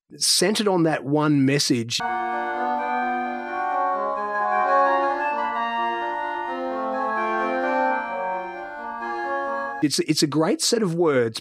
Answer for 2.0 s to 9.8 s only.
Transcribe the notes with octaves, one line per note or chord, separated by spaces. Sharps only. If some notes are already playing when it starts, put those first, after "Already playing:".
Already playing: A#3 F#5
F4
D4
B3
B3 G5
F4
D4
F#4
C#4
G#3
G#3 G#5
G#5
F#4
G5
C#4
G#5
F4 A#5
G#5
D4
A5
A#3
B5
A#3 A#5
F4
D4
F4
C4
A3
A3 G#5
F4 G5
C4 G5
D4 G5
A#3
F#3
F4
D4
A#3
F4 G#5
C#4
A#3